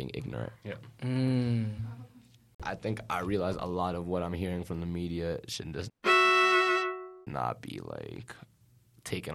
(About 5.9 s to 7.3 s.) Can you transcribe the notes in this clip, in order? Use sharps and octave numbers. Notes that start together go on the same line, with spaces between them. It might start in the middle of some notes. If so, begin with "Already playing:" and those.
F#4 E5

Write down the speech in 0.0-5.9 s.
being ignorant. Yeah. mm. I think I realize a lot of what I'm hearing from the media should just